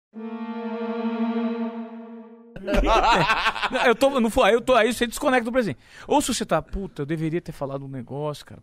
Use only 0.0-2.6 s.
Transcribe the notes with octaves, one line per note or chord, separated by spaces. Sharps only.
A3 A#3